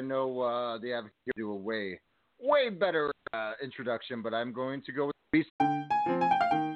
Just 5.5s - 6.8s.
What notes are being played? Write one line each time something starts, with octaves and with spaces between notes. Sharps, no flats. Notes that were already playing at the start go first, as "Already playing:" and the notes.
D3 G5
G#5
F3 C4
G#5
G5
F5
D#3 G5